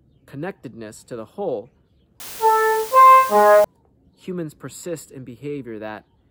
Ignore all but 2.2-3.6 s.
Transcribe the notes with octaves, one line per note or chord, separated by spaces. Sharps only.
A4
C5
G#3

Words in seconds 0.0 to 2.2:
connectedness to the whole,